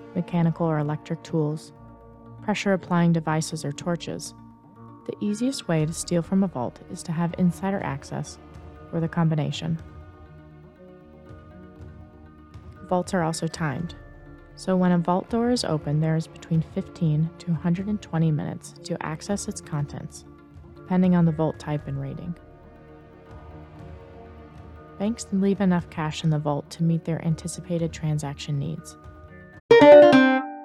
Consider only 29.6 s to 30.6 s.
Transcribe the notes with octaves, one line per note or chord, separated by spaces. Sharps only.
A#4
D4
F#4
F4
C4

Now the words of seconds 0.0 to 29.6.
mechanical or electric tools, pressure applying devices, or torches, the easiest way to steal from a vault is to have insider access or the combination. Vaults are also timed, so when a vault door is open, there is between 15 to 120 minutes to access its contents, depending on the vault type and rating. Banks leave enough cash in the vault to meet their anticipated transaction needs.